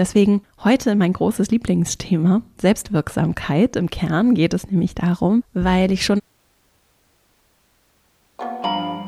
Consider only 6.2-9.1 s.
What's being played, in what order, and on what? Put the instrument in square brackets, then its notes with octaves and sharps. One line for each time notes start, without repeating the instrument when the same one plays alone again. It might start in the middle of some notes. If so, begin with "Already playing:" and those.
[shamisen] A#3 B3 F4
[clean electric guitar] G2 F3 B5 [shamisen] F5 A#5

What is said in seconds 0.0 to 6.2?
deswegen heute mein großes Lieblingsthema, Selbstwirksamkeit. Im Kern geht es nämlich darum, weil ich schon